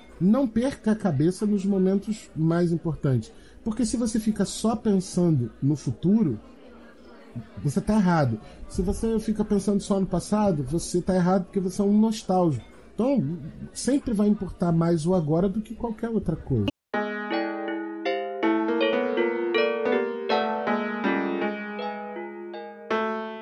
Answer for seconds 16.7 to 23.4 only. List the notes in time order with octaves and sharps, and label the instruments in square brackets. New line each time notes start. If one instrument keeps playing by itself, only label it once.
[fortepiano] G#3 [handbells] B3
[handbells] E4 A4 D5 G5
E4
G4 C5 F5
[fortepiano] A3 [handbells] E4
[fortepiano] A#3
[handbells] A4 C#5
[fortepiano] B3
[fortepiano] A#3 [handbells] F4
[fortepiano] A#3 [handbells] A4 D5
[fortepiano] B3
[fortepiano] A#3 [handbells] G4
[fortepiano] A3 [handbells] B4 D5 F#5 A5
[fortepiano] G#3 [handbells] A#3
[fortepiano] G3 [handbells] C#4 F4 A4
[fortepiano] G#3 [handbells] G#4
[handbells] B4 E5 G#5
F4
A#4 D#5 G#5
[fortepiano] A3 [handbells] F#4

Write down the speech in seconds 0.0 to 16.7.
não perca a cabeça nos momentos mais importantes. Porque se você fica só pensando no futuro, você está errado. Se você fica pensando só no passado, você está errado porque você é um nostálgico. Então, sempre vai importar mais o agora do que qualquer outra coisa.